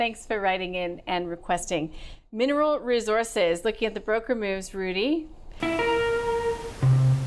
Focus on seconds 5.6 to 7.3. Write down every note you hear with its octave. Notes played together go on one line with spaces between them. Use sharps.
E4
A#4
C3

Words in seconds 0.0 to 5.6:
Thanks for writing in and requesting. Mineral Resources, looking at the broker moves, Rudi.